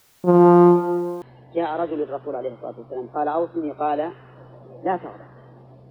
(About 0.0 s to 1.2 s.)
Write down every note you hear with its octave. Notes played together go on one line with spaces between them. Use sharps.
F3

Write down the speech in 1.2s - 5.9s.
جاء رجل الرسول عليه الصلاة والسلام قال أوصني قال لا تغضب.